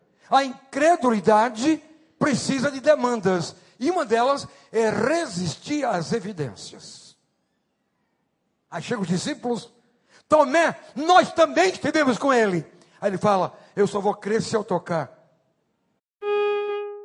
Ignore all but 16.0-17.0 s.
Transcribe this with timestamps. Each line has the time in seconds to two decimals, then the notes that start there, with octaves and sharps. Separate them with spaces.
16.24 G#4